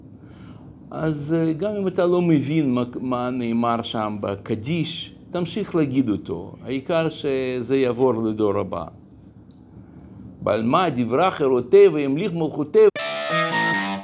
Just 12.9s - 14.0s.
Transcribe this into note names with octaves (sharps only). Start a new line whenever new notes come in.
D5 E5
E3 D#5
A2 E3 A#5
G2